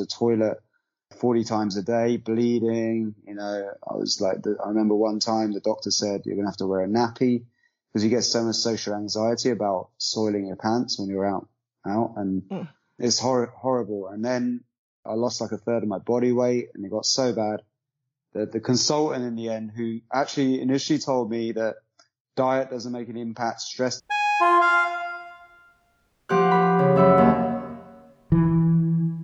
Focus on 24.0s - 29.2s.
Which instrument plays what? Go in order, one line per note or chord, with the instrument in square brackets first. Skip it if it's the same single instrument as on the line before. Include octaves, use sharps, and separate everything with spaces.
[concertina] G#5
F4
F5
[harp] F3 G4 F#5 F#6
B4 B5
C#3
F#2 E5 F#5 B5
D#2 E6
[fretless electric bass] E3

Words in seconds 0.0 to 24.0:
the toilet 40 times a day, bleeding. You know, I was like, the, I remember one time the doctor said, you're going to have to wear a nappy because you get so much social anxiety about soiling your pants when you're out, out and mm. it's hor- horrible. And then I lost like a third of my body weight and it got so bad the, the consultant in the end who actually initially told me that diet doesn't make an impact, stress